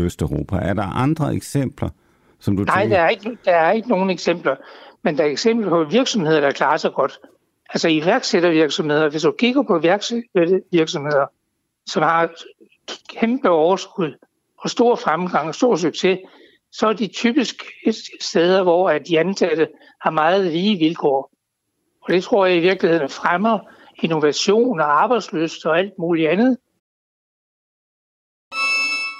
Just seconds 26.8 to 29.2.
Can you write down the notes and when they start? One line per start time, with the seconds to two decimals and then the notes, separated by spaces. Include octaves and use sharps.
28.54 C#6 E6